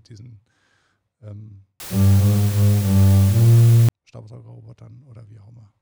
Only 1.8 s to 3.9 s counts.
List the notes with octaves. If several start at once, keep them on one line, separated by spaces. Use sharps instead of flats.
G2
G#2
G#2
G2
A#2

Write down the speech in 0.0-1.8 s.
mit diesen ähm,